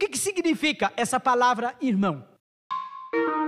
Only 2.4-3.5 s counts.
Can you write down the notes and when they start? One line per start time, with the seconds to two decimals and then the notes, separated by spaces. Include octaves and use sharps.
2.71 C6 C#6
3.13 E4 A#4
3.27 D#4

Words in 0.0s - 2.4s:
que, que significa essa palavra irmão?